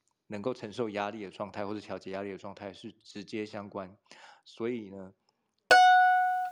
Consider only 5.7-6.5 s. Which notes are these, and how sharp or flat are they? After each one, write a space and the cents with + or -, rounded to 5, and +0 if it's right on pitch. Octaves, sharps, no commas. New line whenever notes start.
F#5 -10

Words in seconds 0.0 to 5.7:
能够承受压力的状态，或者调节压力的状态是直接相关。所以呢，